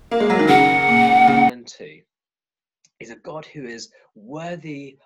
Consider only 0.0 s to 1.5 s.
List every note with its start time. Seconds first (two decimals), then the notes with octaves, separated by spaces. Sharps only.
0.11 A#3
0.20 G#3
0.30 F#3
0.39 D#3
0.48 C#3 F#5
0.88 A#2
1.27 C#3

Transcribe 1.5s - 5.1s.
and 2 is a God who is worthy